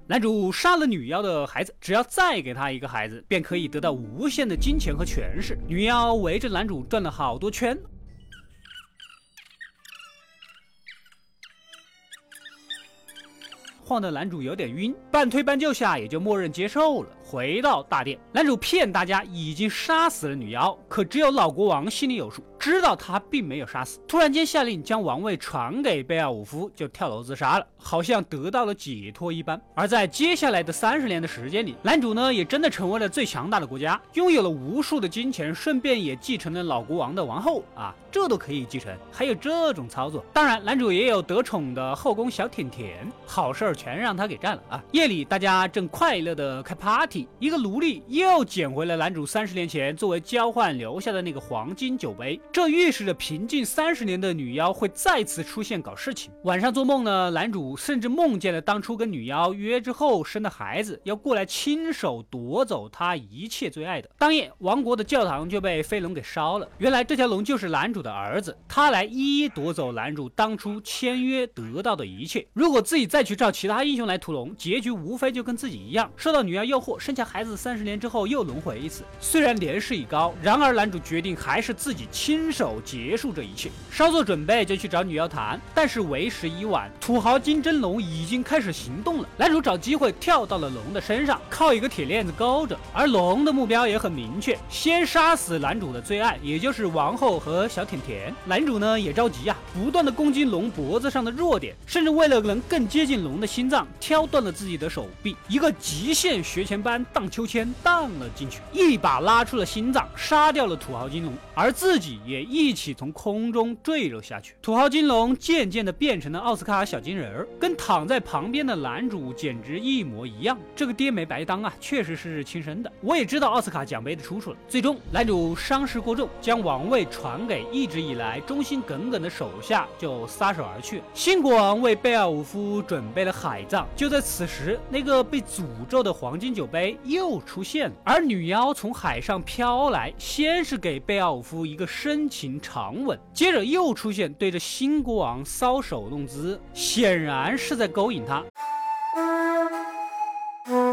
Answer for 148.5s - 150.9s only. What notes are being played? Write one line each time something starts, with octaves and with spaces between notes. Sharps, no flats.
A5
E4
G#5
B3